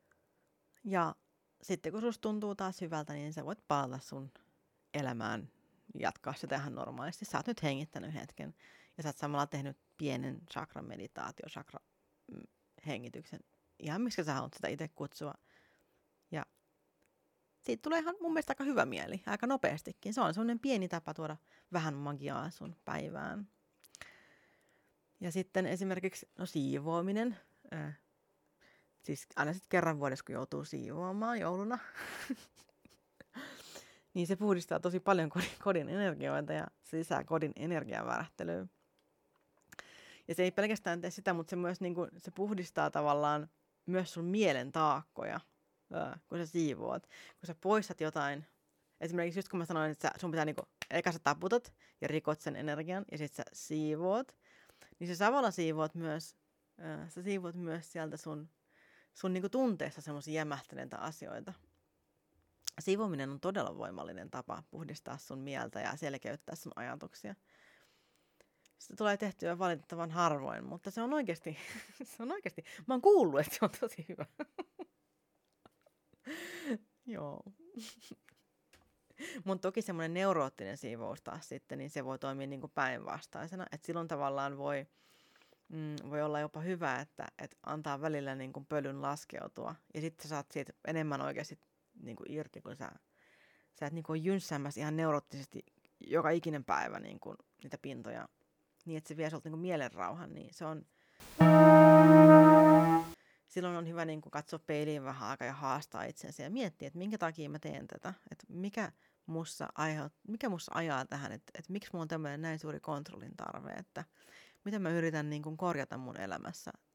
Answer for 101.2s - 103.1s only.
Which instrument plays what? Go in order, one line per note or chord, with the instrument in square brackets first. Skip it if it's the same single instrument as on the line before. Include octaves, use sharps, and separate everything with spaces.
[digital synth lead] E3 [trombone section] D#4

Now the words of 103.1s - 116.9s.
silloin on hyvä niin kuin katsoa peiliin vähän aikaa ja haastaa itsensä ja miettiä, että minkä takia mä teen tätä. Että mikä, mussa aiheut, mikä mussa ajaa tähän, että, että miksi mulla on tämmöinen näin suuri kontrollin tarve, että mitä mä yritän niin kuin korjata mun elämässä